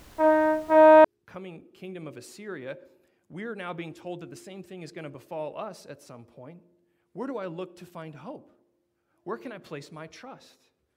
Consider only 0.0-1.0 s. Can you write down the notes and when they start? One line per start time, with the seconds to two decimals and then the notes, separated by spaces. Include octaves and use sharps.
0.19 D#4
0.70 D#4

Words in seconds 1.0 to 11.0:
coming kingdom of Assyria, we are now being told that the same thing is going to befall us at some point. Where do I look to find hope? Where can I place my trust?